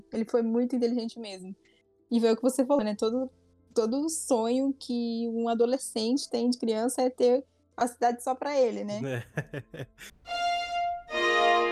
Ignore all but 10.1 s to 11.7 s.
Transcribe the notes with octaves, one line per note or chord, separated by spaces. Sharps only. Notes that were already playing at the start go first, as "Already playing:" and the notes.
F5
A#3 F4 G#4 D#5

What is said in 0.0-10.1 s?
Ele foi muito inteligente mesmo. E foi o que você falou, né? Todo, todo sonho que um adolescente tem de criança é ter a cidade só pra ele, né? É.